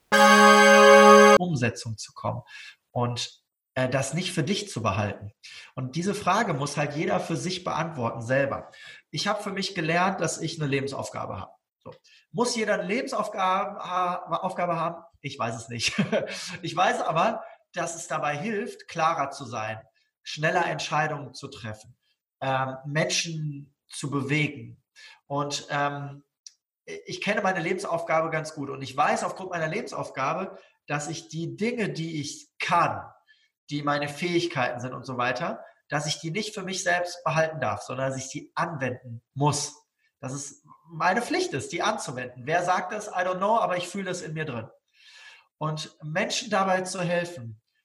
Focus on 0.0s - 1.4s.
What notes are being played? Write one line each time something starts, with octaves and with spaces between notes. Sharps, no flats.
G#3 G#4 C#5 G6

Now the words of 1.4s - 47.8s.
Umsetzung zu kommen. Und das nicht für dich zu behalten? Und diese Frage muss halt jeder für sich beantworten selber. Ich habe für mich gelernt, dass ich eine Lebensaufgabe habe. So. Muss jeder eine Lebensaufgabe Aufgabe haben? Ich weiß es nicht. ich weiß aber, dass es dabei hilft, klarer zu sein, schneller Entscheidungen zu treffen, ähm, Menschen zu bewegen. Und ähm, ich kenne meine Lebensaufgabe ganz gut und ich weiß aufgrund meiner Lebensaufgabe, dass ich die Dinge, die ich kann, die meine Fähigkeiten sind und so weiter, dass ich die nicht für mich selbst behalten darf, sondern dass ich die anwenden muss. Dass es meine Pflicht ist, die anzuwenden. Wer sagt das? I don't know, aber ich fühle es in mir drin. Und Menschen dabei zu helfen,